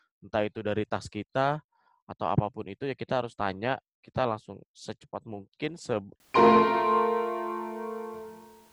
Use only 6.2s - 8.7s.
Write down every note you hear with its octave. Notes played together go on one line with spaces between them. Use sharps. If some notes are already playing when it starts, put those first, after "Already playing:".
A3 F4 A#4 A#5 C6 D7